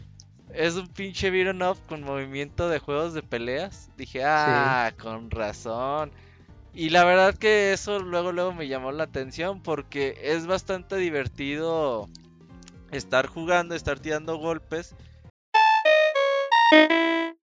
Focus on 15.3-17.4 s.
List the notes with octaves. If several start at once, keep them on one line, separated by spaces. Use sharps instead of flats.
A5
D#5
C#5
A#5
D#4
E4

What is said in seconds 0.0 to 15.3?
Es un pinche beat'em up con movimiento de juegos de peleas. Dije, ah, con razón. Y la verdad que eso luego luego me llamó la atención porque es bastante divertido estar jugando, estar tirando golpes.